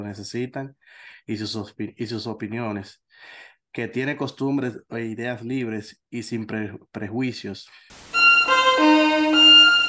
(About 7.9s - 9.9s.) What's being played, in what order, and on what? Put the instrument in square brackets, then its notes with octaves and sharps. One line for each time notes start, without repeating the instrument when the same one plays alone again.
[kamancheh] F6
C5
D#4
F6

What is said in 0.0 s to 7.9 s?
necesitan y sus, y sus opiniones, que tiene costumbres e ideas libres y sin pre- prejuicios